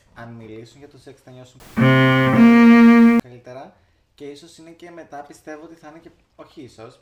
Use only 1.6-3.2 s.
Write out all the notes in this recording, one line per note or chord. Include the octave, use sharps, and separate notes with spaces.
C3
A#3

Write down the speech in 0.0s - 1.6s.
Αν μιλήσουν για το σεξ θα νιώσουν